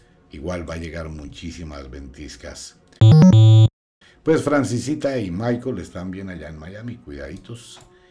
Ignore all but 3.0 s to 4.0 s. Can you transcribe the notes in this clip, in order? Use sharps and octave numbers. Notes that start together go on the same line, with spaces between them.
A2
D#3
F#3
A2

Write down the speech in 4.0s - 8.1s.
Pues Francisita y Michael están bien allá en Miami, cuidaditos.